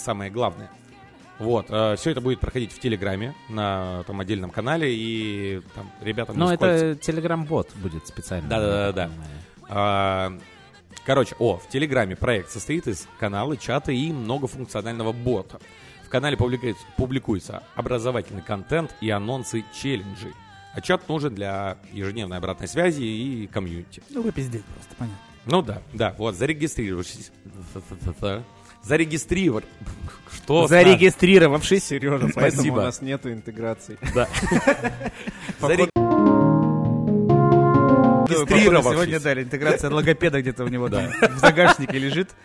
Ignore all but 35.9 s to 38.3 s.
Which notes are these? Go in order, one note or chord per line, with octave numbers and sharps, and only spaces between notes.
A#2 F4
D#4
G#3
C#4
D#3
A#3
A#2
G#3
C#3 F4
C#3 F4
A#2 C#4
C4
A#2
A#3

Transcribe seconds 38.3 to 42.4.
сегодня Зарегистрировавшись. дали интеграция логопеда где-то у него там в загашнике лежит.